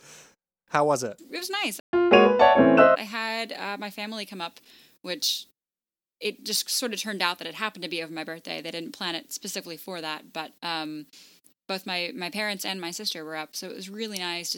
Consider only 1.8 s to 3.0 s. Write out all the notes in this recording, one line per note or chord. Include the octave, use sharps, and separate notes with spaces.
F4
G#3 A#3 F#4 C#5 D#7 F7
B4
C#5 D5 E5 F#5 A5
E3 A3 C4 C#4 C#5
C5 D#5 E5 E6 F#6 E7